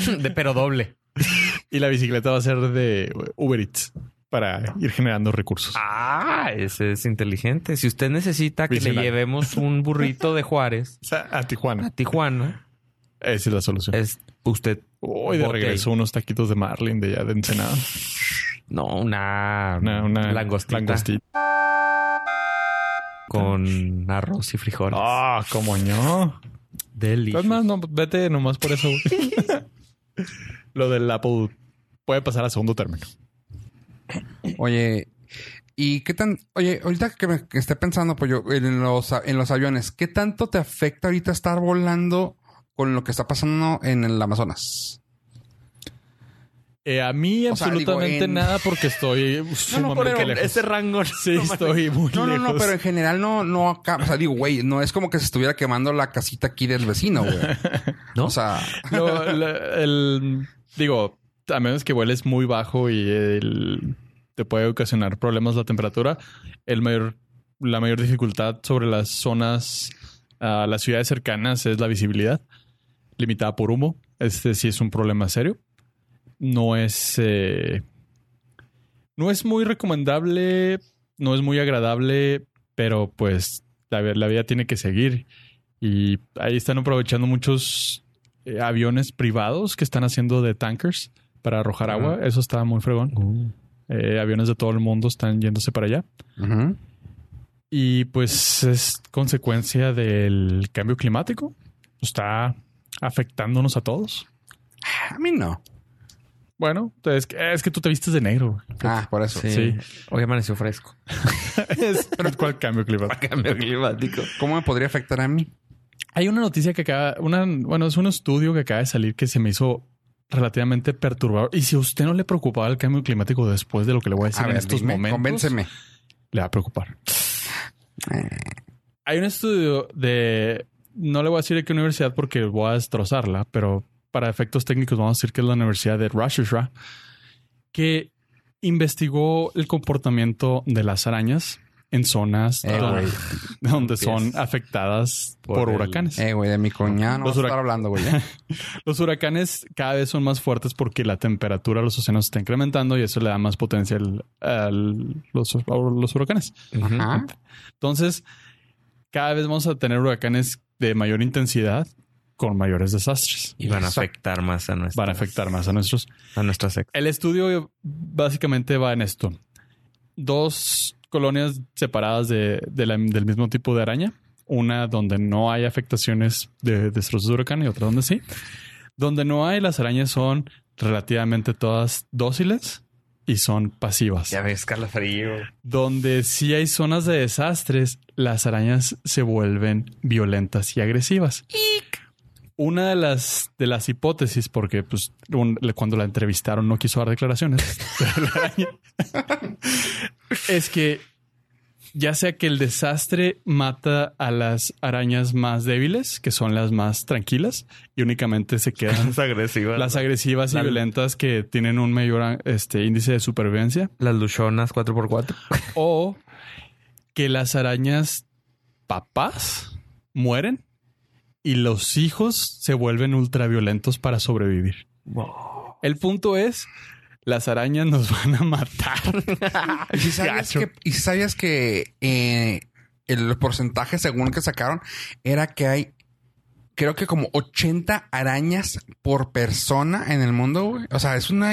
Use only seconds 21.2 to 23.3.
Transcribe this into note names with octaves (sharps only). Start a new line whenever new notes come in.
D4 G5
F5 G5 D#6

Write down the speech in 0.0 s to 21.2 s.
De, pero doble. Y la bicicleta va a ser de Uber Eats para ir generando recursos. Ah, ese es inteligente. Si usted necesita que le llevemos un burrito de Juárez O sea, a a Tijuana. Tijuana, Esa es la solución. es usted. Hoy de bote regreso unos taquitos de Marlin de allá de Ensenada. No, una, Una- una langostita, langostita.